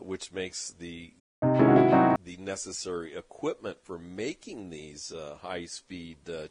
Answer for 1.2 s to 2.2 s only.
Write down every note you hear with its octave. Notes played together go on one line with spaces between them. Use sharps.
C3 D#4
D#3 G#3 C#4 E4
F#4
D#3 E4
F#3 C4 D#4 F#4